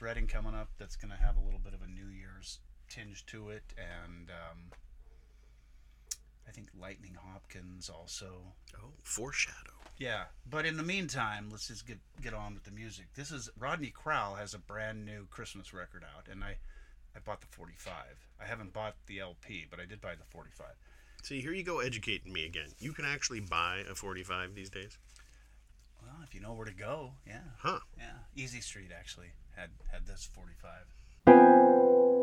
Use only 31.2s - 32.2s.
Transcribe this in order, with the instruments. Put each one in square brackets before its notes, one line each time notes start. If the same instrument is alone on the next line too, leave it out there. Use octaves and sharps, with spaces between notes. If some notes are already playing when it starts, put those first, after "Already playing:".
[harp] B3 C4 F4 B4 G5 G#5